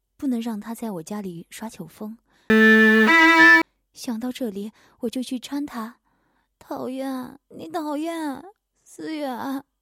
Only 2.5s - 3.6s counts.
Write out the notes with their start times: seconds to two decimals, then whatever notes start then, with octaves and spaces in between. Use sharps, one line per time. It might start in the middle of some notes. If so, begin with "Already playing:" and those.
Already playing: A3
2.59 A6
3.07 E4 B6
3.38 A6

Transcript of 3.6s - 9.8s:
想到这里，我就去搀他。讨厌，你讨厌，思远，